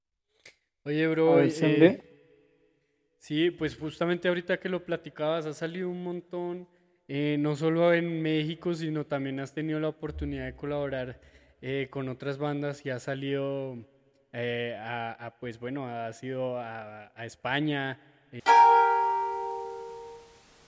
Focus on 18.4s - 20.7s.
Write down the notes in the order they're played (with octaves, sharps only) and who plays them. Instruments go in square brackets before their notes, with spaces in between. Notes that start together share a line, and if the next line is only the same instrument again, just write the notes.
[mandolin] G4 A#4 G#5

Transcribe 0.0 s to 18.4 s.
Oye, bro, ver eh, sí, pues justamente ahorita que lo platicabas, ha salido un montón, eh, no solo en México, sino también has tenido la oportunidad de colaborar eh, con otras bandas y has salido a, a, pues bueno, has ido a, a España,